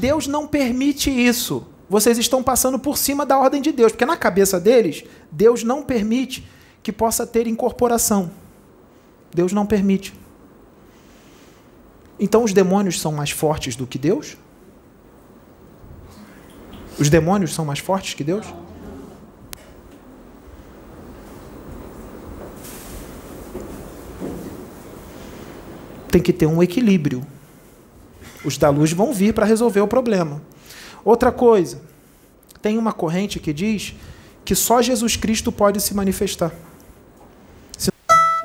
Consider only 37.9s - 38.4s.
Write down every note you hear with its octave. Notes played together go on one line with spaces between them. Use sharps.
E5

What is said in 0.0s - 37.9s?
Deus não permite isso. Vocês estão passando por cima da ordem de Deus, porque na cabeça deles, Deus não permite que possa ter incorporação. Deus não permite. Então os demônios são mais fortes do que Deus? Os demônios são mais fortes que Deus? Tem que ter um equilíbrio. Os da luz vão vir para resolver o problema. Outra coisa, tem uma corrente que diz que só Jesus Cristo pode se manifestar. Se